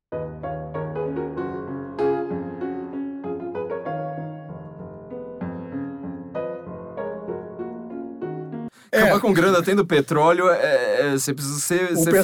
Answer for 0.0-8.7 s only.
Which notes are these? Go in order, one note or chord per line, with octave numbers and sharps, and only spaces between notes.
D#2 B4 D#5
D#2 C#5 F5
D#2 A#4 C#5
G#4 B4
C#4
F#4 A#4
F#1 F#4
C#3
C#3 F4 G#4
F2
C#4 F#4
C#4
F2 F4 G#4
F4
F2 G#4 B4
A#4 C#5
D#3 C#5 F5
D#3
F1
F1
B3
F2
C#3
F2
F3 B4 D#5
F1
G#3 A#4 C#5
F1 F#4 A#4
A#3 F#4
C#4 F4
D#3 F#4
A#3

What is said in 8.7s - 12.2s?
É. Acabar com grana tendo petróleo é. é- Você precisa ser, o ser fera.